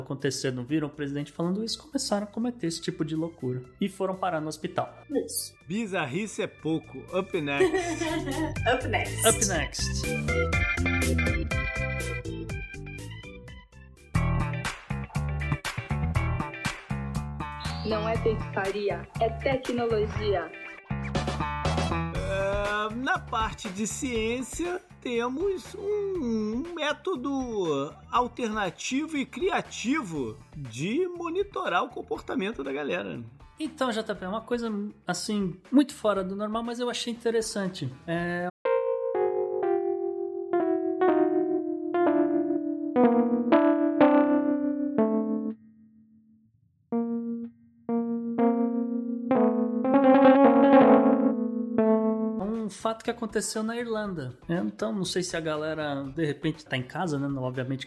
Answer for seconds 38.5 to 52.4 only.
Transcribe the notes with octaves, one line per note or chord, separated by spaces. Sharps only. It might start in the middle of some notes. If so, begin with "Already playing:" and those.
A#4 C5
F#4 G#4
F4 G4
F4
E4 F#4
F#4
D#4 F4
F4
D4 E4
B3
A#3
D4 E4
C4 D4
A3
A#3
A#3
A#3 C4
C4
A3 B3
C4
C#4
C4
C#4
C4
C#4
A#3 C4
C#4
C4
A3 B3
A3